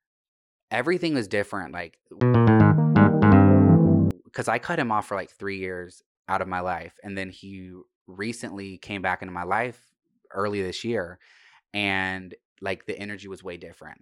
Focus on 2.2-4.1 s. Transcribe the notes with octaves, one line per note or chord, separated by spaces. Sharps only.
B2
A#2
A2
G#2 D#3
A#3
G#2 G3
D#3
G#2
G2 C4
A3
E3
G2